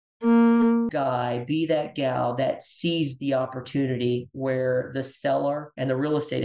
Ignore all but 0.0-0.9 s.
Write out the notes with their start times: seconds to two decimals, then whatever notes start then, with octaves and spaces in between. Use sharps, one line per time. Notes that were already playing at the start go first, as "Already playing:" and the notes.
0.24 A#3